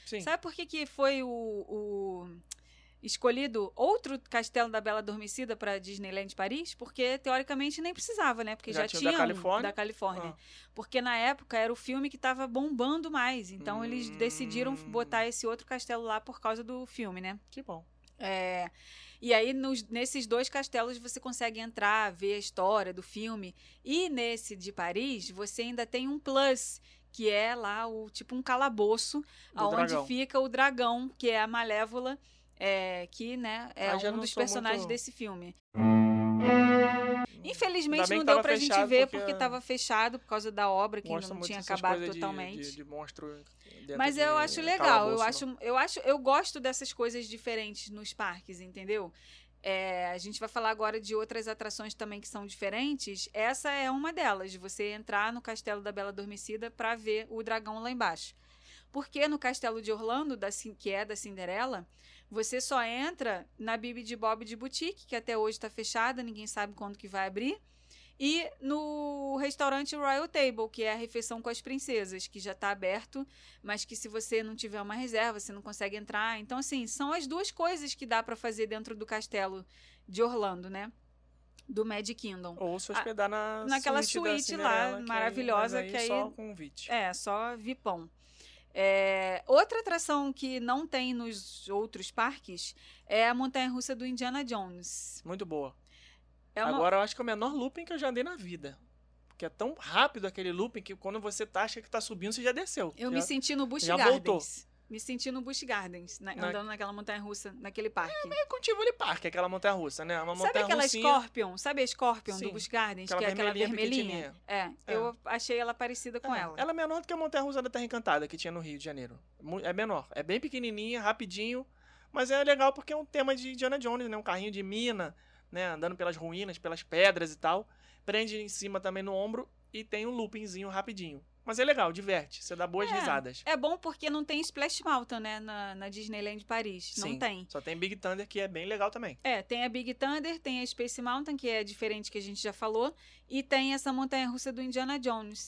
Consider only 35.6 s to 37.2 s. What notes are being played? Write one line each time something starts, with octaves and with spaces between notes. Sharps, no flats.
A2
B3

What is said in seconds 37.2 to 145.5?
Ainda Infelizmente não deu tava pra gente ver porque porque estava fechado por causa da obra, que não tinha acabado coisas de- totalmente. De, de monstro Mas de eu acho legal, eu acho, eu acho, eu gosto dessas coisas diferentes nos parques, entendeu? É, a gente vai falar agora de outras atrações também que são diferentes. Essa é uma delas, de você entrar no Castelo da Bela Adormecida para ver o dragão lá embaixo. Porque no Castelo de Orlando, da, que é da Cinderela, você só entra na Bibi de Bob de Boutique, que até hoje está fechada, ninguém sabe quando que vai abrir. E no restaurante Royal Table, que é a refeição com as princesas, que já está aberto, mas que se você não tiver uma reserva, você não consegue entrar. Então, assim, são as duas coisas que dá para fazer dentro do castelo de Orlando, né? Do Magic Kingdom. Ou se hospedar na naquela suíte, suíte lá, Cinderela, que maravilhosa, aí, mas que aí- só convite. É, só vipão. É, outra atração que não tem nos outros parques é a montanha-russa do Indiana Jones. Muito boa. É uma- Agora eu acho que é o menor looping que eu já andei na vida. Porque é tão rápido aquele looping que quando você tá, acha que tá subindo, você já desceu. Eu já... me senti no Busch já Gardens. voltou. Me senti no Busch Gardens, né, Na- andando naquela montanha-russa, naquele parque. É com Tivoli Park, aquela montanha russa, né? Uma Sabe montanha aquela russinha. Scorpion? Sabe a Scorpion Sim. do Busch Gardens? Aquela que é aquela vermelhinha pequitinha. É, eu achei ela parecida com É, ela. Ela é menor do que a montanha russa da Terra Encantada que tinha no Rio de Janeiro. É menor. É bem pequenininha, rapidinho. Mas é legal porque é um tema de Indiana Jones, né? Um carrinho de mina, né? Andando pelas ruínas, pelas pedras e tal. Prende em cima também no ombro e tem um loopingzinho rapidinho. Mas é legal, diverte. Você dá boas É, risadas. É bom porque não tem Splash Mountain, né? Na, na Disneyland Paris. Não Sim. tem. Só tem Big Thunder, que é bem legal também. É, tem a Big Thunder, tem a Space Mountain, que é diferente que a gente já falou, e tem essa montanha-russa do Indiana Jones.